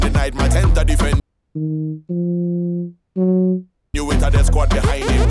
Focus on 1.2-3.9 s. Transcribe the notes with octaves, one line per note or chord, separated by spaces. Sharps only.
D#3
F3
F#3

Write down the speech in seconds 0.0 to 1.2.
the night might enter defend